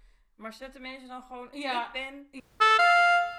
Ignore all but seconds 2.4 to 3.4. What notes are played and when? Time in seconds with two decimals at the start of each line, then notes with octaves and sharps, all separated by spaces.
2.60 A4
2.79 F5